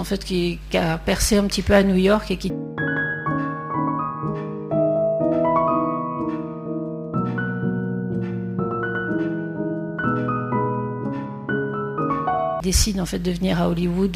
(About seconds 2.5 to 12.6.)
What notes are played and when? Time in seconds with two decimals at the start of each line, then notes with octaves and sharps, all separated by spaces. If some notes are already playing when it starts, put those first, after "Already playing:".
Already playing: D#3 A#3 C#4
2.78 D#3 A#3 C#4 G#6
2.87 F#6
2.96 G#6
3.26 D#3 A#3 C#4 C#6
3.70 C#6
3.74 D#3 A#3 C#4 B5
3.87 C#6
3.99 D#6
4.23 D#3 G#3 D#4
4.71 D#3 G#3 D#4 E5
4.96 E5
5.20 E3 B3 D#4 D#5
5.32 E5
5.44 B5
5.56 C#6
5.68 E3 B3 D#4 D#6
6.16 E3 A#3 D#4
6.65 E3 A#3 D#4
7.13 B2 F#3 A#3 E6
7.38 F#6
7.62 B2 F#3 A#3
8.10 A#2 F#3 A#3
8.58 A#2 F#3 A#3 E6
8.71 E6
8.83 F#6
8.95 F#6
9.08 E3 G#3 D#4
9.55 E3 G#3 D#4
9.99 F#6
10.03 B2 G#3 B3 D#4 E6
10.28 D#6
10.52 B2 G#3 B3 D#4 B5
11.01 C#3 G#3 C#4
11.48 C#3 G#3 C#4 F#6
11.73 E6
11.97 D#3 A#3 C#4 D#6
12.10 C#6
12.27 F#5
12.33 E5